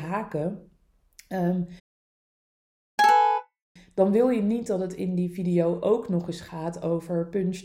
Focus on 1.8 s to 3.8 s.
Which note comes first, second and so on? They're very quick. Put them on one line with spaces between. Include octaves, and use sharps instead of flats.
G#5 A4 B4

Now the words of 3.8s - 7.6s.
dan wil je niet dat het in die video ook nog eens gaat over punch